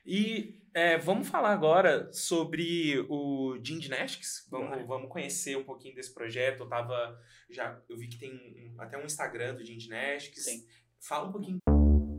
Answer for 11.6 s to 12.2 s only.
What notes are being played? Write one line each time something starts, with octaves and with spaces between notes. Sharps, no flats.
D2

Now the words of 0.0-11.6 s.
E é, vamos falar agora sobre o Gymnastics. Bora. Vamos, vamos conhecer um pouquinho desse projeto. Eu tava. Já, eu vi que tem um- até um Instagram do Gymnastics. Sim. Fala um pouquinho